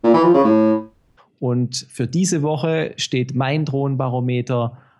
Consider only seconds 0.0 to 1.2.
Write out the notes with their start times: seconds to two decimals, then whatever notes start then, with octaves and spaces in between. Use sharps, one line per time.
0.04 A#2
0.14 E3
0.24 F3
0.34 C#3
0.44 A2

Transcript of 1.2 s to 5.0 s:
Und für diese Woche steht mein Drohnenbarometer